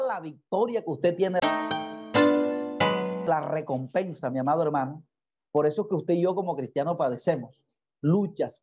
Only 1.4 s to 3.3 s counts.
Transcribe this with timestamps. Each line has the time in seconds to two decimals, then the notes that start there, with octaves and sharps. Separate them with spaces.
1.42 A3 D#4 G5
1.71 G5
2.14 B3 D4 F4 A5
2.80 F#3 G#3 B4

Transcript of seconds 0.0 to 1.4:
la victoria que usted tiene,